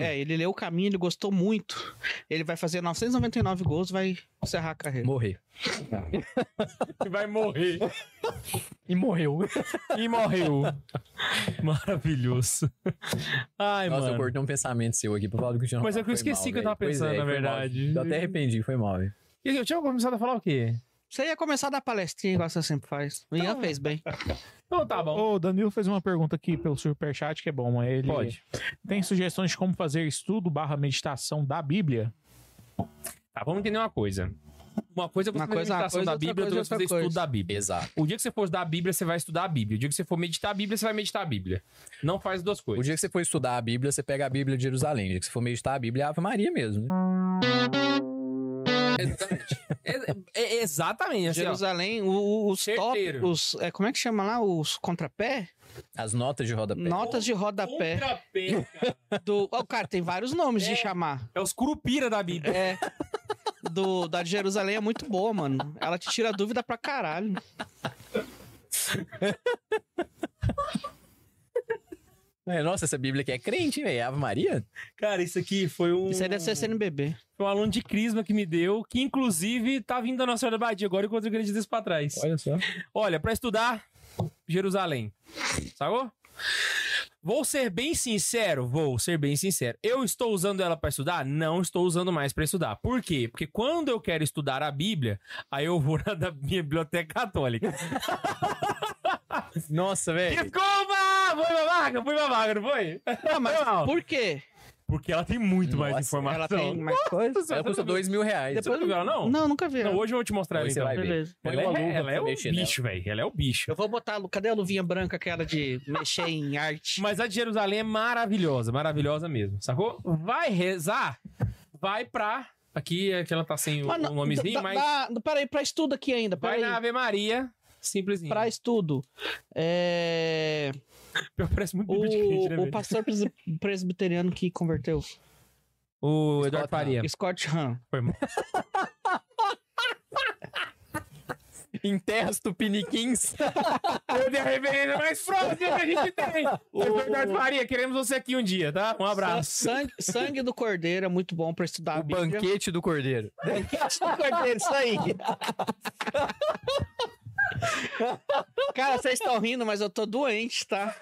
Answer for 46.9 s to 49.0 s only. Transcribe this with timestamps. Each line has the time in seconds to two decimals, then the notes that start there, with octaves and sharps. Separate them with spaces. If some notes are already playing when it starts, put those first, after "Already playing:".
Already playing: F#3
47.42 C3 B3
47.74 C#4
48.67 D3 B3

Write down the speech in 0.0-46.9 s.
É, ele leu o caminho, ele gostou muito. Ele vai fazer 999 gols, vai encerrar a carreira. Morrer. Que vai morrer. E morreu. E morreu. Maravilhoso. Ai, Nossa, eu mano. cortei um pensamento seu aqui pra falar do Cristiano Mas é Ronaldo. que eu esqueci mal, que eu tava pensando, é, na verdade. Eu até arrependi, foi mal, velho. E Eu tinha começado a falar o quê? Você ia começar a dar palestrinha igual você sempre faz. O Ian fez bem. Então tá bom. O Danilo fez uma pergunta aqui pelo Superchat que é bom. Ele Pode. Tem sugestões de como fazer estudo barra meditação da Bíblia? Tá, vamos entender uma coisa. Uma coisa é você Uma fazer coisa é meditação coisa, da outra Bíblia, outra coisa coisa é é fazer outra estudo da Bíblia. Exato. O dia que você for estudar a Bíblia, você vai estudar a Bíblia. O dia que você for meditar a Bíblia, você vai meditar a Bíblia. Não faz duas O coisas. dia que você for estudar a Bíblia, você pega a Bíblia de Jerusalém. O dia que você for meditar a Bíblia, é Ave Maria mesmo.